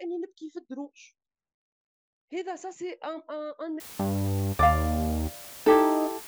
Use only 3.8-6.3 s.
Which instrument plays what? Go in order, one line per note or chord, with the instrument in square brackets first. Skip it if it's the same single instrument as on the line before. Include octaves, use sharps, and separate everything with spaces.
[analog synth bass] G2
[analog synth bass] D#2 [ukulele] D5 F5
[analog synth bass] D#4 [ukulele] E4 G4 A4